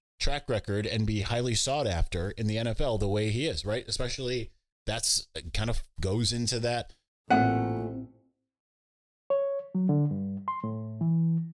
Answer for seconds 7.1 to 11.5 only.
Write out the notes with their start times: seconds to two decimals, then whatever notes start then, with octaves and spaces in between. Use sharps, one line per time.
7.30 A1 A#2 A3 C4 F#5
9.30 C#5
9.75 F#3
9.89 D3
10.11 G2
10.48 C6
10.64 A2
11.01 E3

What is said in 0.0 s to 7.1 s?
track record and be highly sought after in the NFL the way he is, right? Especially that's kind of goes into that.